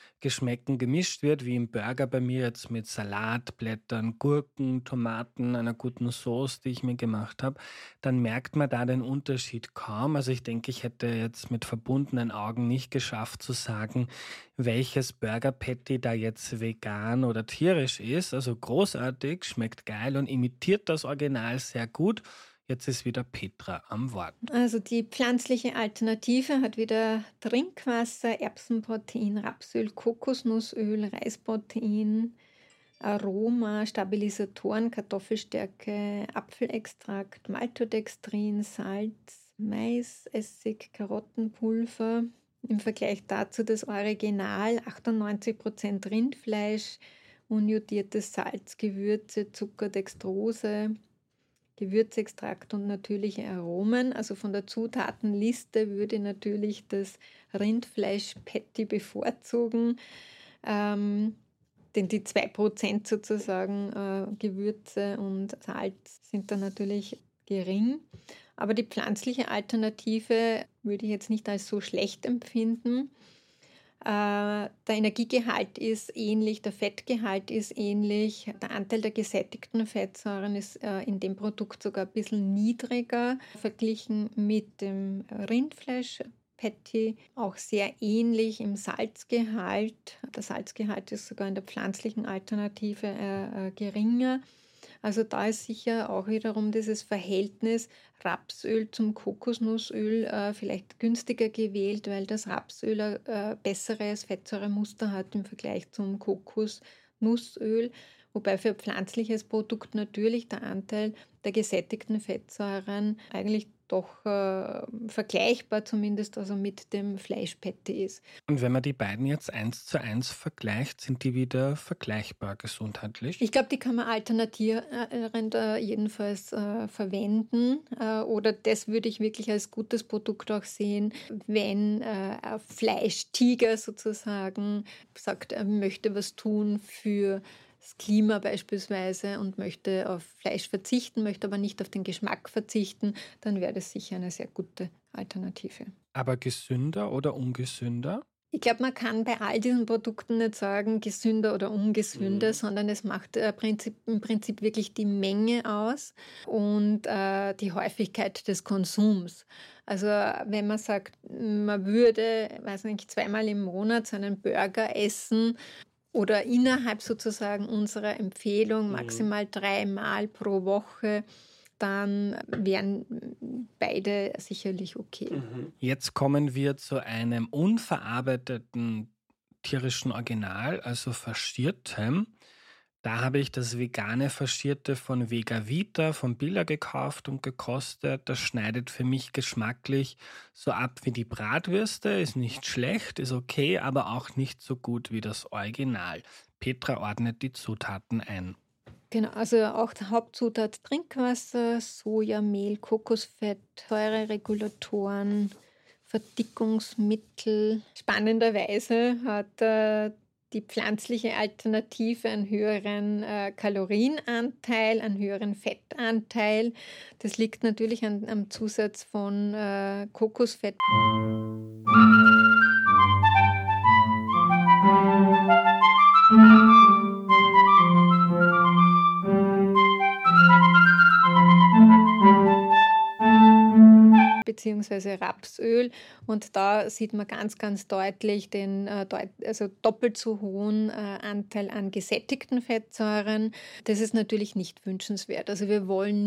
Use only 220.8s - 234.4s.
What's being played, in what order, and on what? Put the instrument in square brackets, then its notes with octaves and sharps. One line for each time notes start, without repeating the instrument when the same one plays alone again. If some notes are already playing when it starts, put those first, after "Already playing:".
Already playing: [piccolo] C6
[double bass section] A2
[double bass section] A2 [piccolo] D6
[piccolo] F6
E6
F6
F6
F6
F6
G6
[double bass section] G2 [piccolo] D6
[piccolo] C6
A5
[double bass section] G2 [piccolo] G5
[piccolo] A5
[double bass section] A2 [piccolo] B5
[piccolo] C6
[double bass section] F3 [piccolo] D6
[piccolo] G5
B5
[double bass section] G3 [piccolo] B5
[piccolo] A5
A5
F5
A5
C6
D6
E6
[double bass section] A3 [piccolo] E6
[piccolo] F6
D6
E6
D6
[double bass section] G3
[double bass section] G3 [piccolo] C6
[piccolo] B5
D6
[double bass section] F3 [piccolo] C6
[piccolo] C6
E6
[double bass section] F3
[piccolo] F6
D6
C6
D6
[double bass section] G3
[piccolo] C6
G5
[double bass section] F3 [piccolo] E6
[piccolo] F6
B5
C6
F6
G6
F6
E6
[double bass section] F3 [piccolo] C6
[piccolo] B5
C6
B5
[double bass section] A3 [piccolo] A5
[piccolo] B5
C6
[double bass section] G3 [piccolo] B5
[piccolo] A5
A5
[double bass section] A3 [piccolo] A5
[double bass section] A3
[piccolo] A5
G5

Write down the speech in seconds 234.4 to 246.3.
bzw. Rapsöl. Und da sieht man ganz, ganz deutlich den äh, deut also doppelt so hohen äh, Anteil an gesättigten Fettsäuren. Das ist natürlich nicht wünschenswert. Also wir wollen